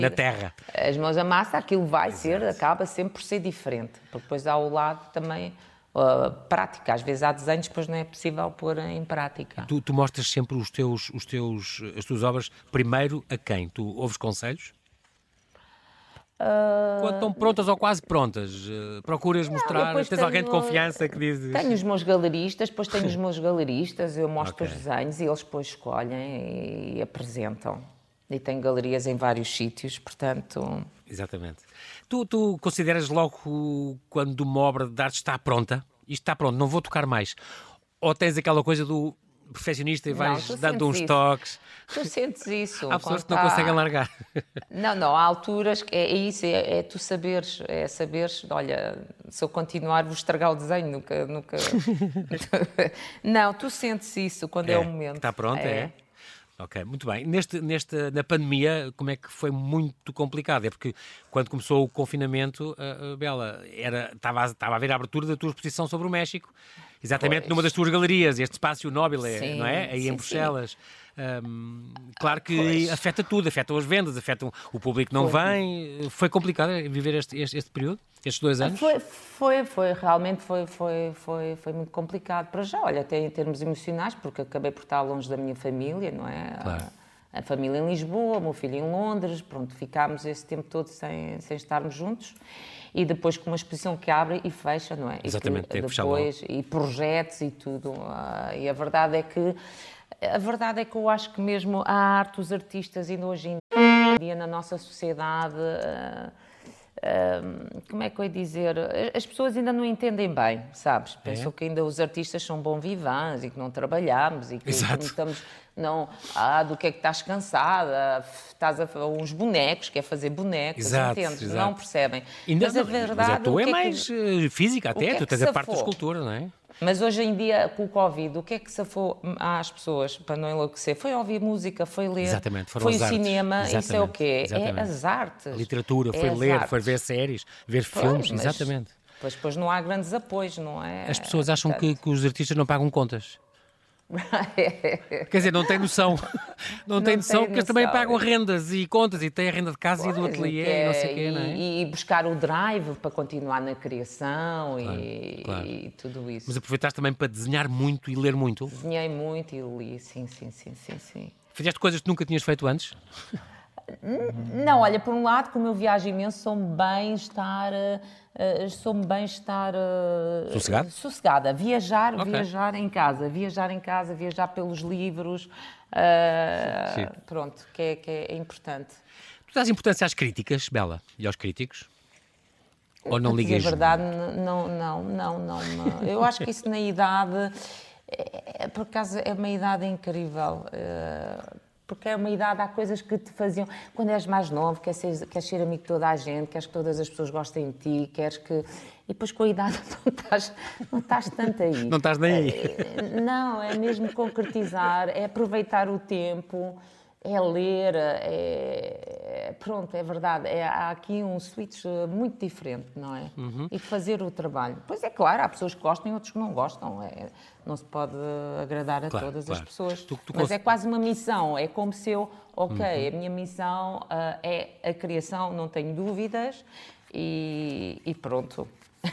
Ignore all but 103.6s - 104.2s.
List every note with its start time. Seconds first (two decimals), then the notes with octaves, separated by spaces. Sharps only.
103.74 A#3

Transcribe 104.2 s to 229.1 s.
dia na nossa sociedade, uh, uh, como é que eu ia dizer? As pessoas ainda não entendem bem, sabes? É? Pensam que ainda os artistas são bom vivants e que não trabalhamos e que, que não estamos. Não, ah, do que é que estás cansada? Estás a uns bonecos, quer fazer bonecos, exato, entendes? Exato. Não percebem. Ainda mas a verdade. Mas a tua é, é mais que, eh, física até, tu tens a parte da escultura, não é? Mas hoje em dia, com o Covid, o que é que safou às pessoas para não enlouquecer? Foi ouvir música, foi ler, Exatamente, foi o cinema, Exatamente. isso é o quê? Exatamente. É as artes. A literatura, é foi ler, artes. foi ver séries, ver pois, filmes, exatamente. Pois, pois não há grandes apoios, não é? As pessoas acham que, que os artistas não pagam contas. Quer dizer, não tem noção. Não, não tem noção porque eles também pagam rendas e contas e têm a renda de casa pois, e do ateliê e, não sei o quê, não é? E buscar o drive para continuar na criação claro, e, claro. e, tudo isso. Mas aproveitaste também para desenhar muito e ler muito? Desenhei muito e li, sim, sim, sim, sim, sim. Fizeste coisas que nunca tinhas feito antes? Não, olha, por um lado, como eu viajo imenso, sou-me bem estar, uh, sou-me bem estar uh, Sossegado? sossegada. Viajar, okay. viajar em casa, viajar em casa, viajar pelos livros, uh, pronto, que é, que é importante. Tu dás importância às críticas, Bela, e aos críticos? Ou não ligas? É verdade, não, não, não, não, não. Eu acho que isso na idade, é, é, por acaso, é uma idade incrível. Uh, porque é uma idade, há coisas que te faziam. Quando és mais novo, queres ser, queres ser amigo de toda a gente, queres que todas as pessoas gostem de ti, queres que. E depois com a idade não estás, não estás tanto aí. Não estás nem aí. É, não, é mesmo concretizar, é aproveitar o tempo é ler, é, pronto, é verdade, é, há aqui um switch muito diferente, não é? Uhum. E fazer o trabalho. Pois é claro, há pessoas que gostam e outros que não gostam, é, não se pode agradar a claro, todas claro. as pessoas, tu, tu mas cons... é quase uma missão, é como se eu, ok, uhum. a minha missão uh, é a criação, não tenho dúvidas, e, e pronto.